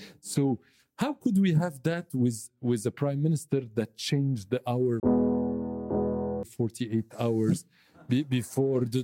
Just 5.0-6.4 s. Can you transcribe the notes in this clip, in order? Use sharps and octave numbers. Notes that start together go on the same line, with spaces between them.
E2 B2 G#3 B3
E2 B2 G#3 B3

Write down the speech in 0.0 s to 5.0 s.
So how could we have that with, with a prime minister that changed the hour